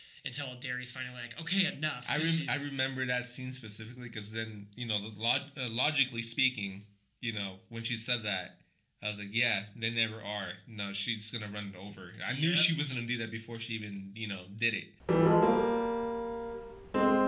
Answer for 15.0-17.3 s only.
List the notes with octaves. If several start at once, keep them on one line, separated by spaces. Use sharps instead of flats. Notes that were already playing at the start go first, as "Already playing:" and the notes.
E3 G3
F3 G#3
G3 A#3
G#3 C4